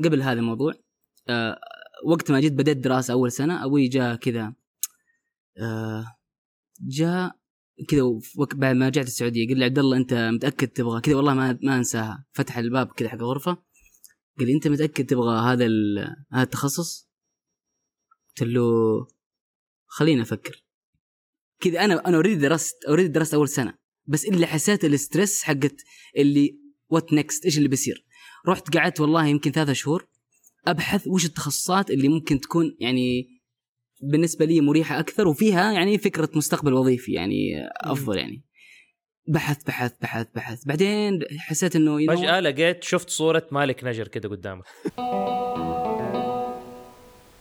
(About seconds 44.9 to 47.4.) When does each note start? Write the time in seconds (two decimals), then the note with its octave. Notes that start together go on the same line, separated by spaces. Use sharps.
44.98 B3
45.12 G3
45.27 B3
45.56 E2 B3
45.85 A3
45.99 B2 G3
46.14 B3